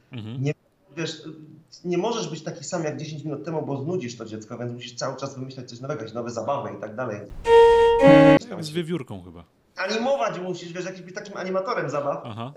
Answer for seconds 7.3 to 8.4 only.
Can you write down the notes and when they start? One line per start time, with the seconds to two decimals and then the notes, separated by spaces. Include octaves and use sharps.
7.46 A#4
8.00 D#3 C#4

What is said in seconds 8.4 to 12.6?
Tam z wiewiórką chyba. Animować musisz, wiesz, jakiś być takim animatorem zabaw.